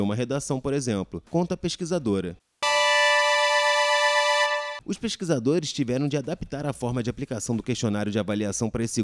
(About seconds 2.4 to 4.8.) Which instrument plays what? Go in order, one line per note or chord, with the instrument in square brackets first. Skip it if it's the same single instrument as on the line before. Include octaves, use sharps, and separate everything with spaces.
[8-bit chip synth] D5 A5 B5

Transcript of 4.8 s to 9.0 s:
Os pesquisadores tiveram de adaptar a forma de aplicação do questionário de avaliação para esse